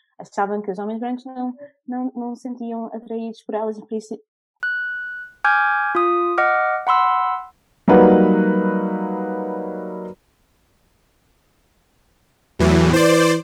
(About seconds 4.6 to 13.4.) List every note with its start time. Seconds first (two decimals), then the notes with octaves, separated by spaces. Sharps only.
4.63 F#6
5.44 G#5 D6 F6 G6 G#6
5.95 F4 D#6
6.38 D#5 F#5 D6 F6
6.87 F#5 B5 C6 E6
7.88 F#3 G3 A#3 D#4 B4 F#5
12.59 E2 A2 E3 F#3
12.93 E3 C5 D5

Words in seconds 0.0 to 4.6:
achavam que os homens brancos não, não, não se sentiam atraídos por elas e por isso,